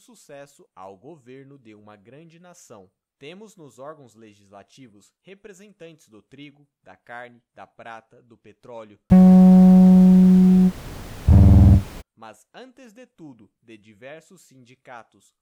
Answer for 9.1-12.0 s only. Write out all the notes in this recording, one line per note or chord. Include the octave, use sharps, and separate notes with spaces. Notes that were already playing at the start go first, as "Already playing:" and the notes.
F#3
D#1 G2